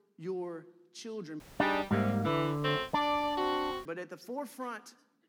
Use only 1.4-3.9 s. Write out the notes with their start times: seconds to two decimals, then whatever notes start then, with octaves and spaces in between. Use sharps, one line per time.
1.60 G3 D4 D#4 G#4
1.91 G#2 C3 G3 A#3
2.25 D3 E3
2.63 F#2 A3 C4
2.94 D4 D5
3.37 C4 F#4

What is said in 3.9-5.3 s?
But at the forefront